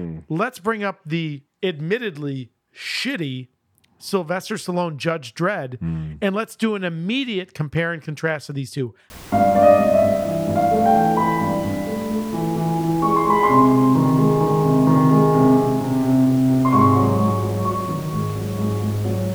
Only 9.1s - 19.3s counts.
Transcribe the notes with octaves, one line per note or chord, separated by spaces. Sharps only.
G2 F5
G2 D5
D#5
G2
E5
G2
E3
G2
F5
A3
G5
E3
E3 B5
G2
G2
A3
A3
E3
E3
E3
G#3 C#6
C6
G#3 B5
C6
C3
C3
D#3
G#3
D#3
C3
D#3
G#3
C3
C3
C3
C3
C3
C3
C6
G#2 C#6
F#3
G#2
F#3
F#3 C#6
D#3
G#2
F#3
G#2
G#2
F#3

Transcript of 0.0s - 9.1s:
Let's bring up the admittedly shitty Sylvester Stallone Judge Dredd and let's do an immediate compare and contrast of these two.